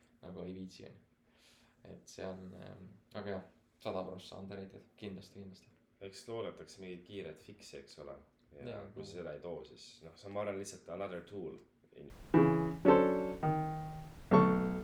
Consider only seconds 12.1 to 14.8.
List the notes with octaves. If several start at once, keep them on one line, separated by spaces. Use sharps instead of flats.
C#3 E3
F#3 C#4 D4 A4 C5
D#3
B1 A3 A4 C#6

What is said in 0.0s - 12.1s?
nagu ei viitsi on ju. et see on ähm,, aga jah, sada prossa underrated, kindlasti, kindlasti. eks loodetakse mingit kiiret fix'i, eks ole. ja Jaa. kui sa seda ei too, siis noh, see on, ma arvan, lihtsalt another tool in